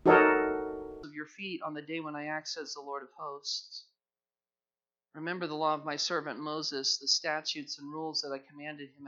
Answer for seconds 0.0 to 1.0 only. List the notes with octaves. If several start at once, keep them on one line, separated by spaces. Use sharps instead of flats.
D#4 F#4 A4 A#4 C#5 D#5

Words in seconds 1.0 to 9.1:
of your feet on the day when I act, says the Lord of hosts. Remember the law of my servant Moses, the statutes and rules that I commanded him